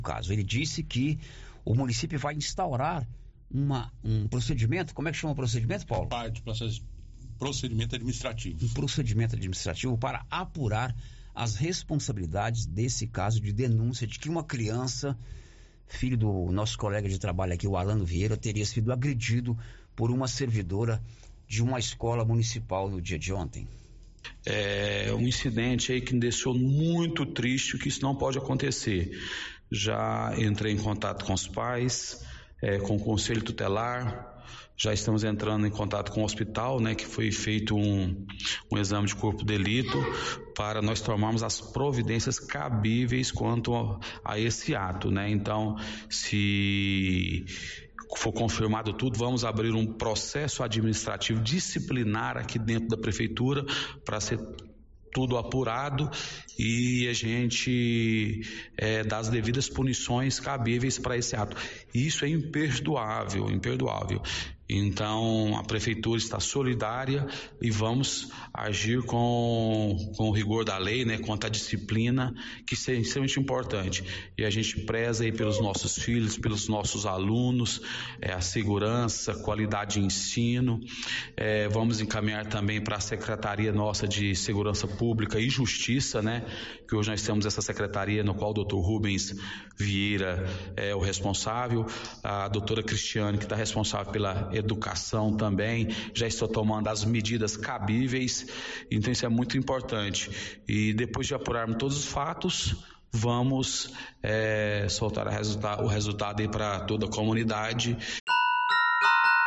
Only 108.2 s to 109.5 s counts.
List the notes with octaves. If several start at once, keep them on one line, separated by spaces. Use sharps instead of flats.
A#5 B5 F#6 F7
E6 F6 A#6
A#5 C6 D#6 F6 F#6 D#7
A#5 F#6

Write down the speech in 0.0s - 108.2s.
caso. Ele disse que o município vai instaurar uma, um procedimento, como é que chama o procedimento, Paulo? Parte, procedimento administrativo. Um procedimento administrativo para apurar as responsabilidades desse caso de denúncia de que uma criança, filho do nosso colega de trabalho aqui, o Alano Vieira, teria sido agredido por uma servidora de uma escola municipal no dia de ontem. É um incidente aí que me deixou muito triste, que isso não pode acontecer. Já entrei em contato com os pais, é, com o conselho tutelar, já estamos entrando em contato com o hospital, né, que foi feito um, um exame de corpo de delito para nós tomarmos as providências cabíveis quanto a, a esse ato, né? Então, se for confirmado tudo, vamos abrir um processo administrativo disciplinar aqui dentro da prefeitura para ser tudo apurado e a gente é, dá as devidas punições cabíveis para esse ato. Isso é imperdoável, imperdoável. Então, a prefeitura está solidária e vamos agir com, com o rigor da lei, né, quanto à disciplina, que é extremamente importante. E a gente preza aí pelos nossos filhos, pelos nossos alunos, é, a segurança, qualidade de ensino. É, vamos encaminhar também para a Secretaria nossa de Segurança Pública e Justiça, né, que hoje nós temos essa secretaria no qual o doutor Rubens Vieira é o responsável, a doutora Cristiane, que está responsável pela educação também, já estou tomando as medidas cabíveis, então isso é muito importante. E depois de apurarmos todos os fatos, vamos é, soltar resulta o resultado para toda a comunidade